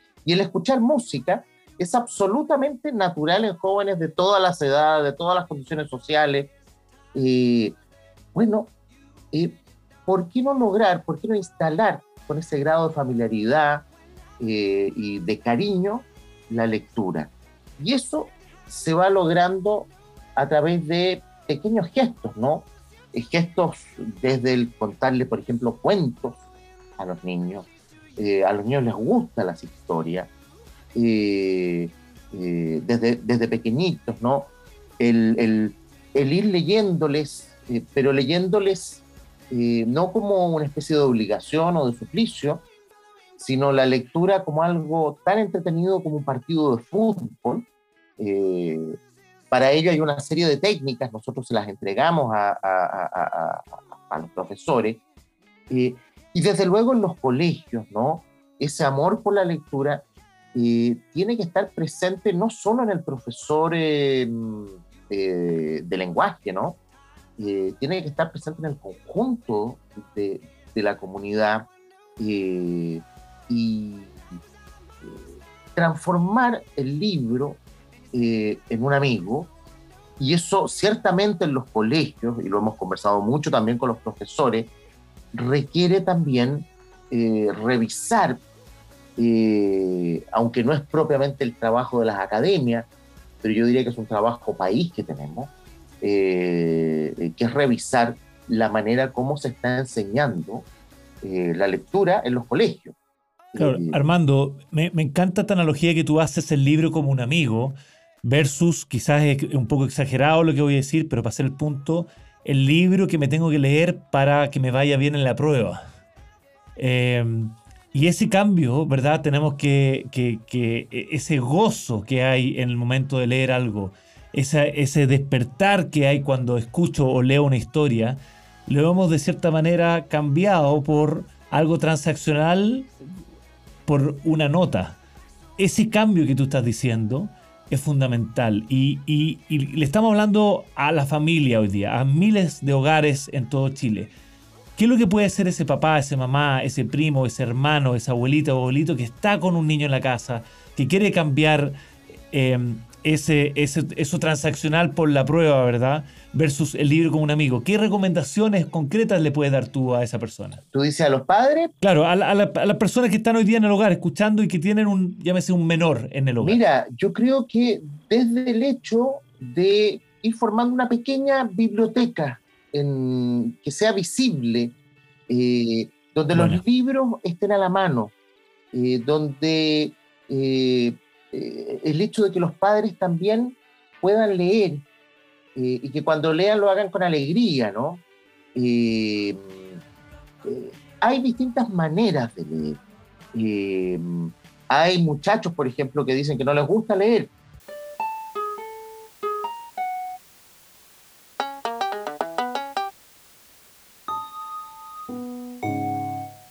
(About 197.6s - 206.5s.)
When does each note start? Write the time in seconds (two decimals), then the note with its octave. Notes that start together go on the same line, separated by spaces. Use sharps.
197.68 D5
198.00 A5
198.35 G#4
198.58 A4
199.23 G#4
199.44 A#5
199.77 F#5
201.40 C#4
201.65 A#3
201.81 G4
201.92 G#3
202.07 D3
202.21 E3
202.38 B3
202.55 C#4
202.77 G4
204.08 A5 D#6
205.09 B3
205.63 G#2 C#3 F#5